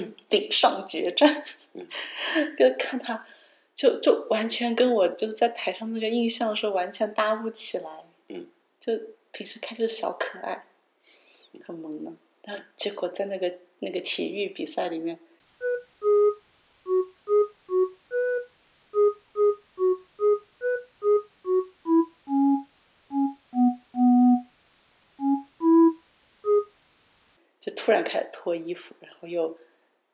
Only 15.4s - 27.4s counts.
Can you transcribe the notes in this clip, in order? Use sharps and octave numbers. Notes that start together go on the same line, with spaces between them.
B4
G#4
F#4
G#4
F#4
B4
G#4
G#4
F#4
G#4
B4
G#4
F#4
E4
C#4
C#4
B3
B3
C#4
E4
G#4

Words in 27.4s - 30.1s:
就突然开始脱衣服，然后又